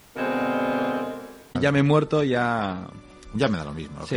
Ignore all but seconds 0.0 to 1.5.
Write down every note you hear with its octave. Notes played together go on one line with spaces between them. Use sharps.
B2 D3 G#3 A#3 C4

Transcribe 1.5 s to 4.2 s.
ya me he muerto ya ya me da lo mismo lo que